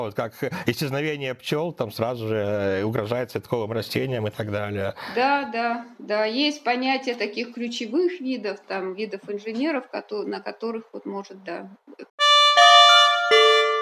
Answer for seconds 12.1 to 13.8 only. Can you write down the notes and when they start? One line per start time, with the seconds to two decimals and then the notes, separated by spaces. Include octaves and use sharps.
12.20 D5
12.57 D5 F5 D#6
12.89 F6
13.31 A4 D5 D6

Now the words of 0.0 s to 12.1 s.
вот как исчезновение пчел, там сразу же угрожает цветковым растениям и так далее. Да, да, да, есть понятие таких ключевых видов, там, видов инженеров, на которых вот может, да,